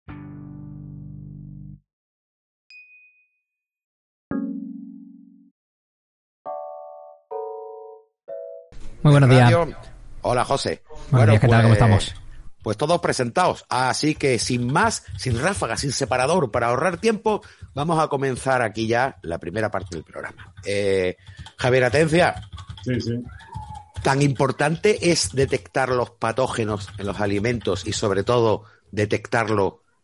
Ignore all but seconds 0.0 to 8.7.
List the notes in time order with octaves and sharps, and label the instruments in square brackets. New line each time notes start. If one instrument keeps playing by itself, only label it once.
[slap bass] G1 G2 B2 D4
[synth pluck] D#7
F#3 G#3 A#3 C4 C#4
[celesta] D5 E5 F#5 A5 C#6 D6
A4 A#4 C#5 F#5 A#5 B5
B4 C#5 E5